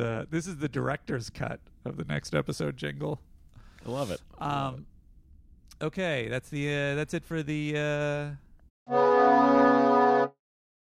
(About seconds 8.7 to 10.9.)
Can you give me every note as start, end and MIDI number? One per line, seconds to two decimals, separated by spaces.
8.89 10.24 49
8.89 10.24 59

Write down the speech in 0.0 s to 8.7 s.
Uh, this is the director's cut of the next episode jingle. I love it. Um, okay, that's the uh, that's it for the. Uh,